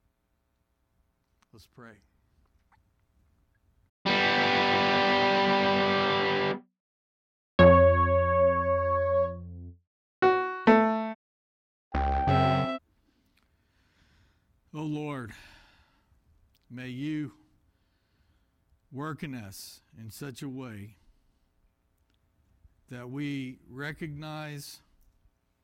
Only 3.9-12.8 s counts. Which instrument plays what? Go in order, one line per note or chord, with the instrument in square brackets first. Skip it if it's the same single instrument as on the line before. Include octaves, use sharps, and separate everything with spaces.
[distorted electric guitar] G3 B3
[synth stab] F2 [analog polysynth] C#5
[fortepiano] F#4
A3
[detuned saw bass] C#2 [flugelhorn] G5
[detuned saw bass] F#2 [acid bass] C#3 [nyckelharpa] C4 E5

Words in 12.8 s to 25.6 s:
Oh Lord, may you work in us in such a way that we recognize